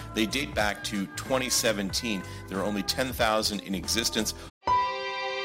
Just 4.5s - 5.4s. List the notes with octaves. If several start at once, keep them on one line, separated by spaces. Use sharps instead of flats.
G4 C5 G5 B5